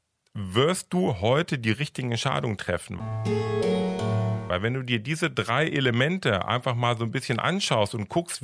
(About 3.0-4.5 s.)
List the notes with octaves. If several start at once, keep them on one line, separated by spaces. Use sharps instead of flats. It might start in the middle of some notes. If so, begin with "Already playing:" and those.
Already playing: A2
A3 G#4
F#3 A#4
A2